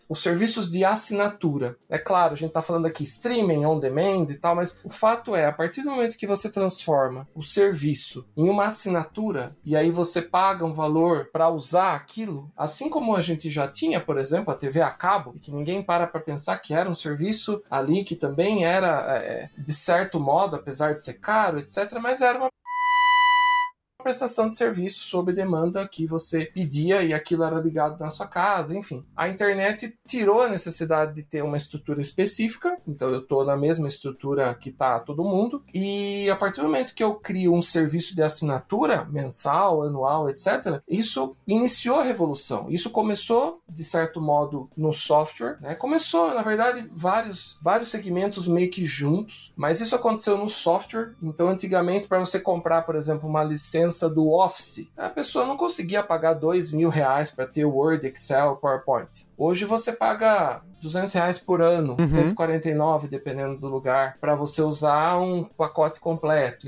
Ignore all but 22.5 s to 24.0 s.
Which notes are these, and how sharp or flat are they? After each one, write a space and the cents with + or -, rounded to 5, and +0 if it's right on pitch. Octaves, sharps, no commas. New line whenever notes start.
B5 +5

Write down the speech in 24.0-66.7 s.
prestação de serviço sob demanda que você pedia e aquilo era ligado na sua casa, enfim. A internet tirou a necessidade de ter uma estrutura específica, então eu estou na mesma estrutura que está todo mundo, e a partir do momento que eu crio um serviço de assinatura mensal, anual, etc., isso iniciou a revolução. Isso começou, de certo modo, no software, né? Começou, na verdade, vários, vários segmentos meio que juntos, mas isso aconteceu no software. Então, antigamente, para você comprar, por exemplo, uma licença do Office, a pessoa não conseguia pagar dois mil reais para ter Word, Excel, PowerPoint. Hoje você paga 200 reais por ano, uhum. 149 dependendo do lugar, para você usar um pacote completo.